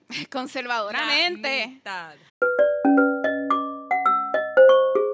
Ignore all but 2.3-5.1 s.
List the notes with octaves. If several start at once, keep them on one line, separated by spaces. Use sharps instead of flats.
B4
D5
C#4
B4
D#5
D6
F#5
E6
D#5
C5
C#6
G#4